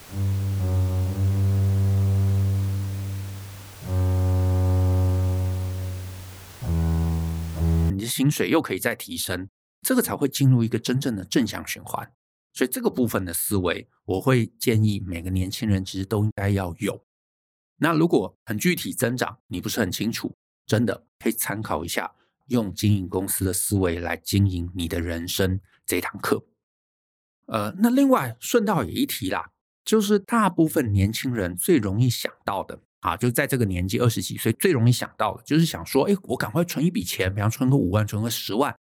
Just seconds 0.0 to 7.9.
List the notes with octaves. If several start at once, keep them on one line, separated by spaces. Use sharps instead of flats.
G2
F#2
G2
F#2
E2
E2